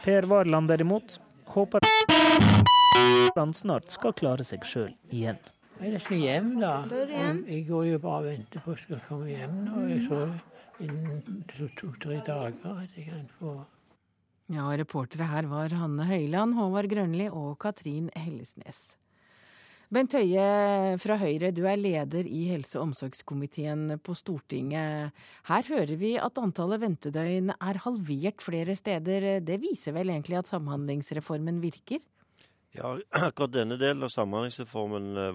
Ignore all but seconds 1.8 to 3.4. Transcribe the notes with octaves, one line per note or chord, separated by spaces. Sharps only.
A4
D#4 E4
F2 G#2
B5
F#4 B5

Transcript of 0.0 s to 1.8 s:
Per Varland derimot håper